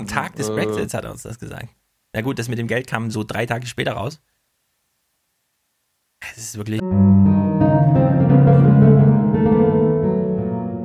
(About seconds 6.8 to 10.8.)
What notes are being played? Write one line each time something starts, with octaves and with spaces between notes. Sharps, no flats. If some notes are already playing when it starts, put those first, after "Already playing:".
Already playing: F#3
G2
D#3
C#3 D#4
F3 C4
A#3
C#3 B3
A#3
G#3
A3
D#3 A#3
A3
A#3
B3
A3
F#3
A#2